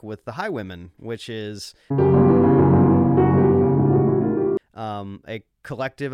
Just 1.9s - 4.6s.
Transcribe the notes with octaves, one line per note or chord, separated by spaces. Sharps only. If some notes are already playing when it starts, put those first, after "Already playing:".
Already playing: C#3
F#2 G4
G1
E3
C#3
F#2
G1
E3
C#3
F#2 F#4
G1
G4
E3
C#3
G#2 G4
F4
A1 F#4
A1 E4
D#3 F4
G4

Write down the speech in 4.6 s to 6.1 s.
um, a collective.